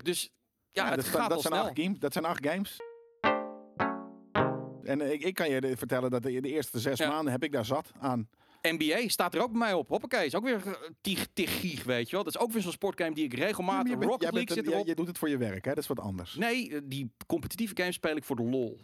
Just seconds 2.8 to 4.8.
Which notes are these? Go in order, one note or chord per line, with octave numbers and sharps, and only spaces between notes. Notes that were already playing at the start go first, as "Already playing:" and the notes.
Already playing: A#4
A3 D4 G4 C5
F#3 A3 C#4
C3 D#3 G#3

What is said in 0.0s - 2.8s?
Dus ja, het dat, gaat dat, zijn snel. acht games, dat zijn acht games.